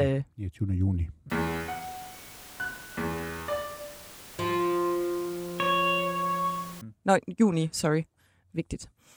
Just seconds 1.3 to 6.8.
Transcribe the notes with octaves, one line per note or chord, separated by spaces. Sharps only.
E2
F#5
F#6
E2
D5
F3
C#5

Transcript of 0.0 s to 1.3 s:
der... 29. juni.